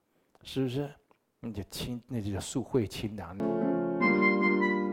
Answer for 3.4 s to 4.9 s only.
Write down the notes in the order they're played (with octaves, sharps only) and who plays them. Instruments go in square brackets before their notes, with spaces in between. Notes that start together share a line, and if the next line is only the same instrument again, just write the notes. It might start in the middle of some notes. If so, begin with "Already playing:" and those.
Already playing: [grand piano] C#3 F3 A3 C#4
C#3 F3 A3 C#4
[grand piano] G3 A#3 D4 F4 [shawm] C6
[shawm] C6
[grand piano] G3 A#3 D4 F4 [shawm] C6
[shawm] B5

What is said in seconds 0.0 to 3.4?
是不是？你就清，那就叫素慧清朗。